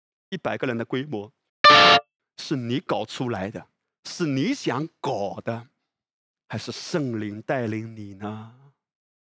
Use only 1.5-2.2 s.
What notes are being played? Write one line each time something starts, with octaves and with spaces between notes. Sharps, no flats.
A4 D5 F5